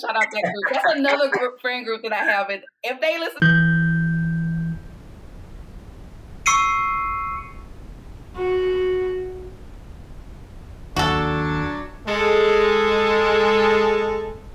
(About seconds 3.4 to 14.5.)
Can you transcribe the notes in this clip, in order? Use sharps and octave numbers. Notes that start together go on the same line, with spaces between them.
E3 G6
C#6 E6 C7 C#7 D#7
F#4
D#2 F#3 D4 F#4 A4
G#3 A4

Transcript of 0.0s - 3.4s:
shout out that group. That's another group, friend group that I have. And if they listen